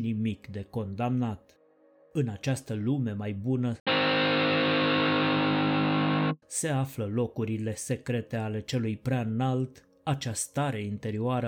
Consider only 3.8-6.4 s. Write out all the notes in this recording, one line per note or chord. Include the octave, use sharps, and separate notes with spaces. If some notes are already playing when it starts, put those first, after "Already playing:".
D#3 C4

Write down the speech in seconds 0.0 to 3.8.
nimic de condamnat. În această lume mai bună